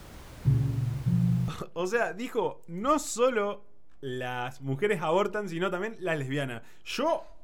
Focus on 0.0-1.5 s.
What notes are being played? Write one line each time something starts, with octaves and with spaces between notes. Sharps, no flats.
C#2 A#2 C#3
B2 F3